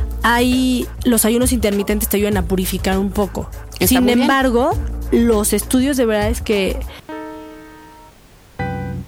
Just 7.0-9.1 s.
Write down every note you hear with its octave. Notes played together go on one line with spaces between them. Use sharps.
D#4 A4
C2 F#2 F3 B4 G5 B6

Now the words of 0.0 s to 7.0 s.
hay los ayunos intermitentes te ayudan a purificar un poco. Sin embargo, los estudios de verdad es que